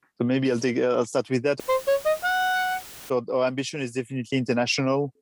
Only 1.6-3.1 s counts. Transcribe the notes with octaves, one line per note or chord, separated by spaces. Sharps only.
C5
C#5
D#5
F#5